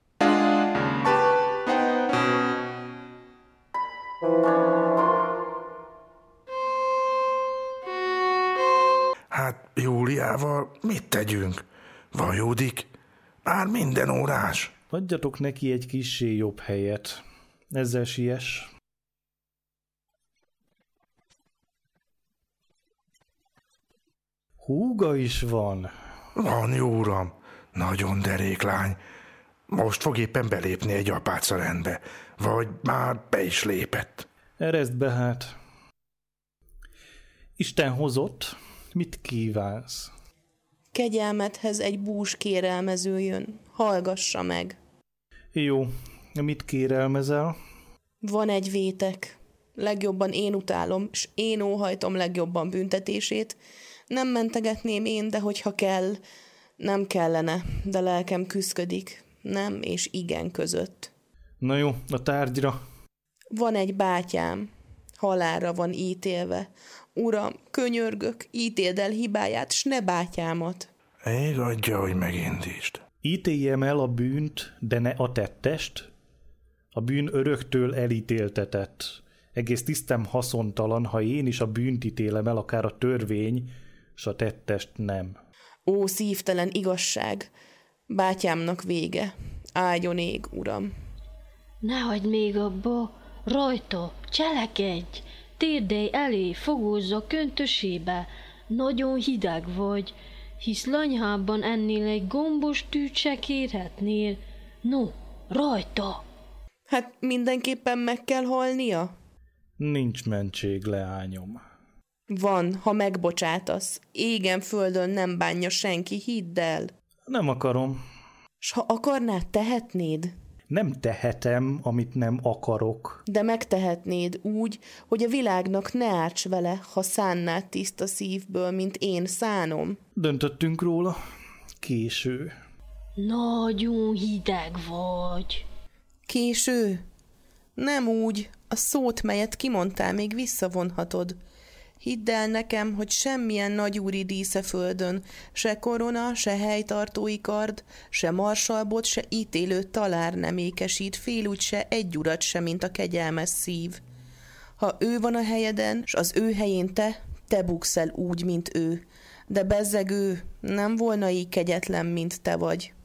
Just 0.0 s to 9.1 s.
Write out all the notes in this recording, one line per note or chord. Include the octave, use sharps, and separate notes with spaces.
G#3 D4 F4 G#4 F5 F#5
D#2 C#3
G4 B4 A5 C#6
B3 D#4 C5 F#5 G5
B2 C#4
B5
E3 F3
C#4 D4 C#5
F4 A#4 C6
C5
F#4
C5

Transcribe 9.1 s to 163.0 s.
Hát Júliával mit tegyünk? Vajódik? Már minden órás. Adjatok neki egy kissé jobb helyet. Ezzel siess. Húga is van. Van, jó uram. Nagyon derék lány. Most fog éppen belépni egy apáca rendbe. Vagy már be is lépett. Erezd be hát. Isten hozott. Mit kívánsz? Kegyelmethez egy bús kérelmező jön. Hallgassa meg. Jó. Mit kérelmezel? Van egy vétek. Legjobban én utálom, és én óhajtom legjobban büntetését. Nem mentegetném én, de hogyha kell, nem kellene, de lelkem küszködik. Nem és igen között. Na jó, a tárgyra. Van egy bátyám, halálra van ítélve. Uram, könyörgök, ítéld el hibáját, s ne bátyámat. Ég adja, hogy megindítsd. Ítéljem el a bűnt, de ne a tettest? A bűn öröktől elítéltetett. Egész tisztem haszontalan, ha én is a bűnt ítélem el, akár a törvény, s a tettest nem. Ó, szívtelen igazság! Bátyámnak vége. Áldjon ég, uram! Ne hagyd még abba! Rajta! Cselekedj! Térdelj elé, fogózz a köntösébe! Nagyon hideg vagy, hisz lanyhában ennél egy gombos tűt se kérhetnél. No, rajta! Hát mindenképpen meg kell halnia? Nincs mentség, leányom. Van, ha megbocsátasz. Égen földön nem bánja senki, hidd el. Nem akarom. S ha akarnád, tehetnéd? Nem tehetem, amit nem akarok. De megtehetnéd úgy, hogy a világnak ne árts vele, ha szánnád tiszta szívből, mint én szánom. Döntöttünk róla. Késő. Nagyon hideg vagy. Késő? Nem úgy, a szót, melyet kimondtál, még visszavonhatod. Hidd el nekem, hogy semmilyen nagyúri dísze földön, se korona, se helytartói kard, se marsalbot, se ítélő talár nem ékesít, fél úgy se egy urat se, mint a kegyelmes szív. Ha ő van a helyeden, s az ő helyén te, te buksz el úgy, mint ő. De bezzeg ő, nem volna így kegyetlen, mint te vagy.